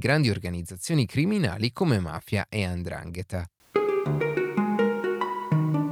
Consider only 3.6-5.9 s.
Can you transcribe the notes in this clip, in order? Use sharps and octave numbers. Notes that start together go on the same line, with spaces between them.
G#4
G4
D2
A#4
F#4
G#3
A#4
F#4
B5
D#3
D4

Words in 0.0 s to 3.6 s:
grandi organizzazioni criminali come mafia e andrangheta.